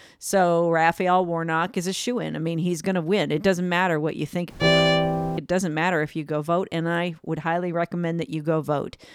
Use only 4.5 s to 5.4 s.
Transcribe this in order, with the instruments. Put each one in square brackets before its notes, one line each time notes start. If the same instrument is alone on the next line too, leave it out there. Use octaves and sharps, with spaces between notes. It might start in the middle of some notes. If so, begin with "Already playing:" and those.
[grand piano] E3 C4 G4 [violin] D5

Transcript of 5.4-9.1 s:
It doesn't matter if you go vote. And I would highly recommend that you go vote.